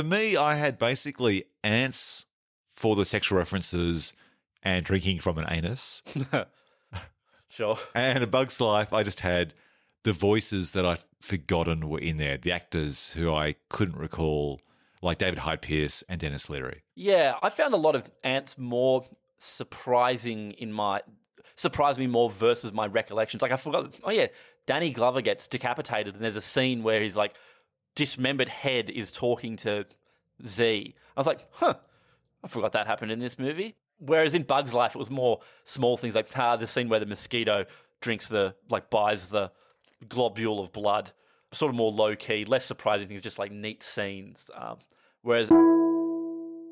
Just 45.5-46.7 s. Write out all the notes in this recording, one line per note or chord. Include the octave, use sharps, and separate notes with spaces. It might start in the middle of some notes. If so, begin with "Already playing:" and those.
E4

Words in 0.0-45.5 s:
me, I had basically ants for the sexual references and drinking from an anus. Sure. And A Bug's Life, I just had the voices that I'd forgotten were in there, the actors who I couldn't recall, like David Hyde Pierce and Denis Leary. Yeah, I found a lot of ants more surprising in my surprised me more versus my recollections. Like I forgot. Oh yeah, Danny Glover gets decapitated, and there's a scene where he's like dismembered head is talking to Z. I was like, huh, I forgot that happened in this movie. Whereas in Bug's Life, it was more small things like ah, the scene where the mosquito drinks the like buys the globule of blood, sort of more low key, less surprising things, just like neat scenes. Um, whereas